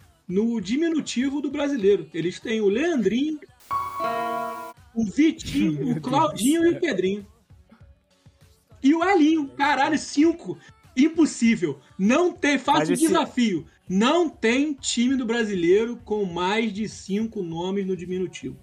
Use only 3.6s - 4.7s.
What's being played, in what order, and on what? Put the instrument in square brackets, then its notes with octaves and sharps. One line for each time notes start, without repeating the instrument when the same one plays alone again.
[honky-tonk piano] C#6
[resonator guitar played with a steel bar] A#3 E4